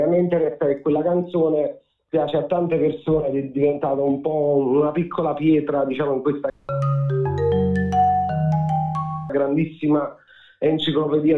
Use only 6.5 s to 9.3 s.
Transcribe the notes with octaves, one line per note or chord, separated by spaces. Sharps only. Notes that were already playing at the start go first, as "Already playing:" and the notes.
C#3
D#6
G4
F2
A#4
F#3
A6
F#5
D#3
G#5
G5
C#6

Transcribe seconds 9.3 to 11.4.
grandissima enciclopedia